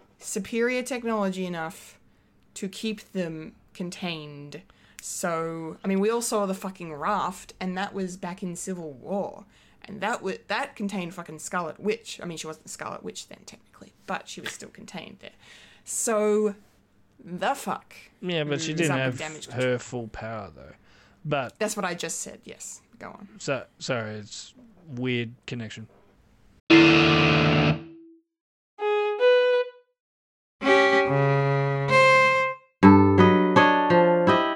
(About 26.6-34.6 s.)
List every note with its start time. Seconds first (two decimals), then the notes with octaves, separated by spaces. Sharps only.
26.70 D#2 D3 E4 C7
28.80 G#4
29.20 B4
30.63 C#4 G4
31.07 C#3
31.90 C5
32.83 G2 A4
33.18 F#3 B4 D#5
33.56 D4 C#5 D#5
33.90 F3
34.27 E4 G4 D#5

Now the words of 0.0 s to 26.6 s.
superior technology enough to keep them contained. So, I mean, we all saw the fucking raft, and that was back in Civil War, and that was that contained fucking Scarlet Witch. I mean, she wasn't Scarlet Witch then technically, but she was still contained there. So, the fuck. yeah, but she mm, didn't have damage her full power though. But That's what I just said. Yes, go on. so sorry, it's weird connection.